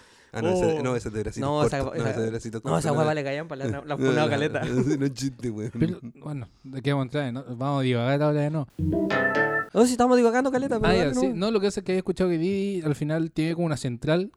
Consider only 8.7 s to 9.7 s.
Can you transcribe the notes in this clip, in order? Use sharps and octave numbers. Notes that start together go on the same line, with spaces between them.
F2 D#3
G3 D#4 E4
G2 C3 G#3 E5 A5
A2 D3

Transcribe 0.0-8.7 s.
Ah, no, ese, Oh. no, ese de bracitos No, esa-. No, esa- ese de bracitos No, esa hueá le caían para la, la No, funada no, caleta. No es chiste, weón. Bueno, ¿de qué vamos a entrar? ¿no? Vamos a divagar ahora ya no.